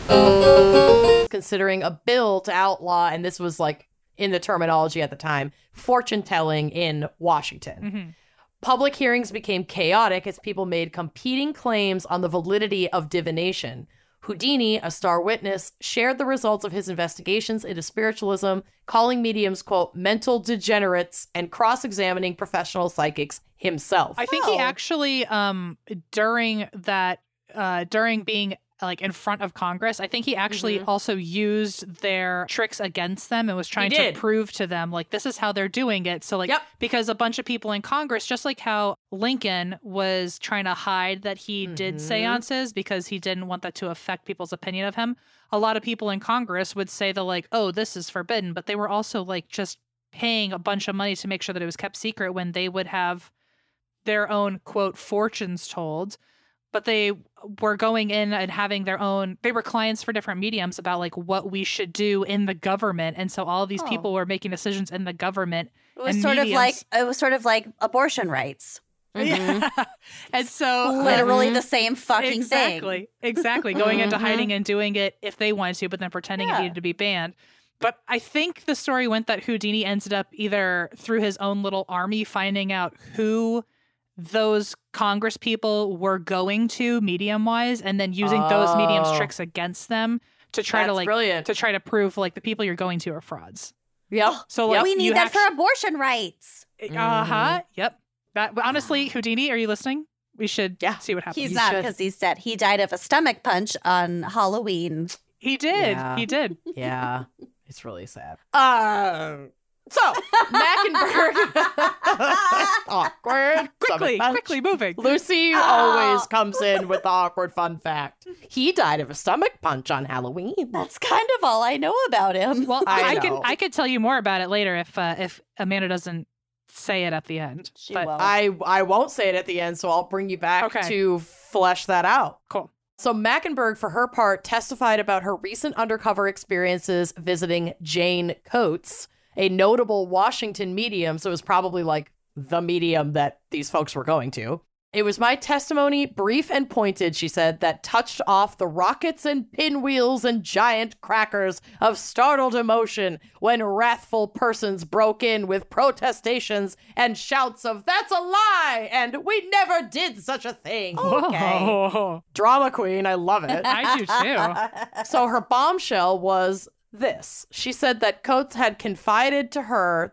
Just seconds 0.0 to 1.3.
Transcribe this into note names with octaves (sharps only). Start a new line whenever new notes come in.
F3 G#3 C4 G4
G3
C#4 G4 C#5
G3
C#4 G4 C#5
A#3
F4 A#4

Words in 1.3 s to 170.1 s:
considering a bill to outlaw, and this was like in the terminology at the time, fortune telling in Washington. Mhm. Public hearings became chaotic as people made competing claims on the validity of divination. Houdini, a star witness, shared the results of his investigations into spiritualism, calling mediums, quote, mental degenerates and cross examining professional psychics himself. I think he actually um during that uh during being like in front of Congress. I think he actually Mhm. also used their tricks against them and was trying to prove to them like this is how they're doing it. So like Yep. because a bunch of people in Congress, just like how Lincoln was trying to hide that he did Mhm. seances because he didn't want that to affect people's opinion of him. A lot of people in Congress would say the like, oh, this is forbidden, but they were also like just paying a bunch of money to make sure that it was kept secret when they would have their own quote fortunes told but they were going in and having their own they were clients for different mediums about like what we should do in the government and so all of these Oh. people were making decisions in the government It was and sort of like it was sort of like abortion rights. Mhm. yeah. and so Literally the same fucking exactly thing. exactly Exactly. going into Mhm. hiding and doing it if they wanted to but then pretending Yeah. it needed to be banned but i think the story went that houdini ended up either through his own little army finding out who those congress people were going to medium wise and then using those mediums Oh. tricks against them to try to like brilliant. to try to prove like the people you're going to are frauds Yeah. so like we need that actu- for abortion rights. uh-huh yep that honestly houdini are you listening we should Yeah. see what happens He's not because he's dead. He died of a stomach punch on Halloween. he did Yeah. he did Yeah, it's really sad. Um, so Mackenberg, awkward, quickly quickly moving Lucy always comes in with the awkward fun fact. He died of a stomach punch on Halloween. That's kind of all I know about him. Well, I I, can. I could tell you more about it later if uh, if Amanda doesn't say it at the end. She but won't. I I won't say it at the end, so I'll bring you back Okay. to flesh that out. cool. So Mackenberg, for her part, testified about her recent undercover experiences visiting Jane Coates, a notable Washington medium. So it was probably like the medium that these folks were going to. It was my testimony, brief and pointed, she said, that touched off the rockets and pinwheels and giant crackers of startled emotion when wrathful persons broke in with protestations and shouts of, That's a lie! and We never did such a thing. Okay. Drama queen, I love it. I do too. so her bombshell was this. She said that Coates had confided to her